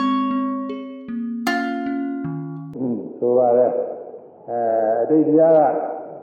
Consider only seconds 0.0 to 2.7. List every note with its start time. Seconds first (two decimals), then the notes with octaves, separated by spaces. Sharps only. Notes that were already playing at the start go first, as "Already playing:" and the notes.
Already playing: G#3 C4 C#5
0.31 C4
0.69 G#4
1.08 A#3
1.47 C#4 F4
1.86 C#4
2.24 D#3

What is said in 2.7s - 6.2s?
ဆိုပါလေအဲအတိတ်တရားက